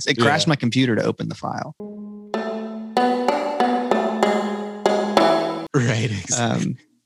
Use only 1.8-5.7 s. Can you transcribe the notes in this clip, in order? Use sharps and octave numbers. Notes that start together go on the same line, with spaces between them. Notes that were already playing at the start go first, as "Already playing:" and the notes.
Already playing: G#3
A3
B3
D4
B3
A3
G#3
G#3
E3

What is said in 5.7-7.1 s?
Right. Exactly. Um,